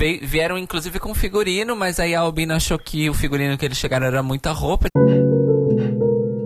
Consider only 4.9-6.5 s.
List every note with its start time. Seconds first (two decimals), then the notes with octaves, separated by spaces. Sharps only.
4.95 C#3 F#3 A3 B4
5.13 B4
5.31 A#4
5.48 A4
5.66 B2 G#3 A4
6.01 A#4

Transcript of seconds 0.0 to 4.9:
vieram inclusive com figurino, mas aí a Albina achou que o figurino que eles chegaram era muita roupa,